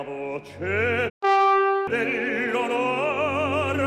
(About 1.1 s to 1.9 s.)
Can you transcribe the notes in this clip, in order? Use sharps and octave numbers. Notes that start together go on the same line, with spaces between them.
G4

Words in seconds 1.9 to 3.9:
dell'onore